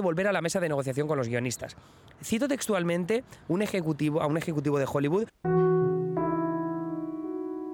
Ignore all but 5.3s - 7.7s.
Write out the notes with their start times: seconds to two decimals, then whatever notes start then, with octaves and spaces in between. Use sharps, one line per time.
5.44 E3 F#4
5.81 C#3
6.17 D#4 E4
6.53 D#4
6.89 D#4
7.24 F#4